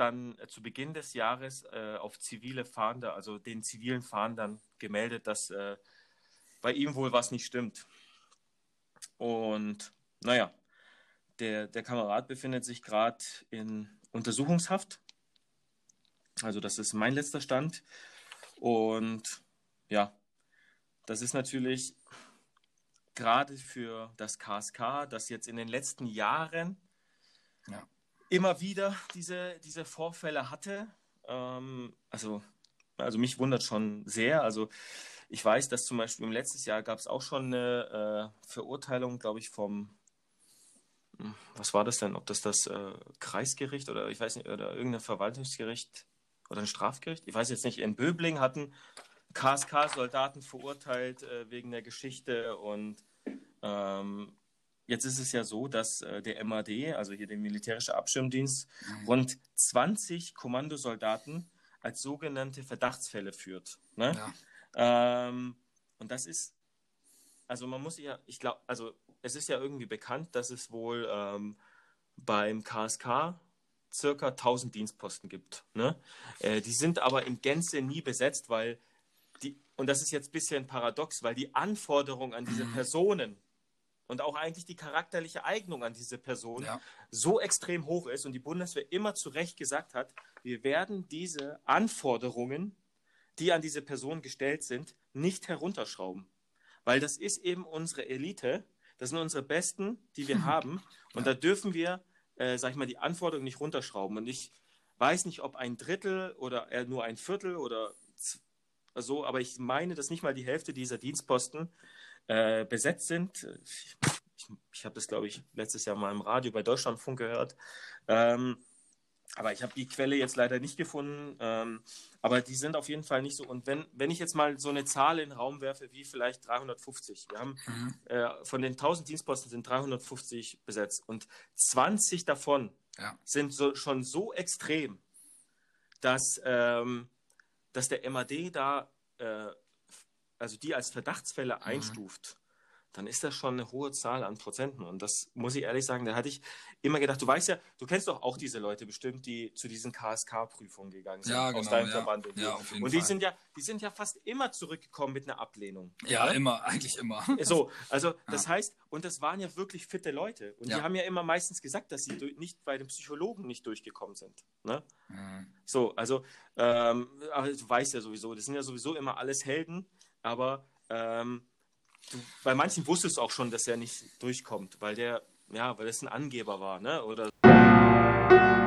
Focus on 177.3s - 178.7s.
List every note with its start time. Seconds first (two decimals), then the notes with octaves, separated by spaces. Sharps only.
177.44 C2 A#2 F3 F#4
178.30 F#4